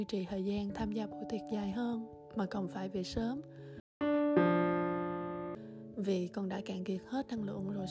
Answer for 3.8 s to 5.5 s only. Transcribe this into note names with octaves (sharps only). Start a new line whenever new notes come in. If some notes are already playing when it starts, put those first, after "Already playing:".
D4
F3